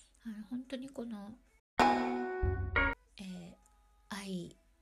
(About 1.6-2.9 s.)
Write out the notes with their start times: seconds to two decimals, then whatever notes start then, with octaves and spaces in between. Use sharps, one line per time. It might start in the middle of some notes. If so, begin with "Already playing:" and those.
1.79 B3 C4 E4 F#4 G#5
2.43 C2 F#2
2.76 D1 C#4 A#4 C#5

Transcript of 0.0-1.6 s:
あの本当にこの、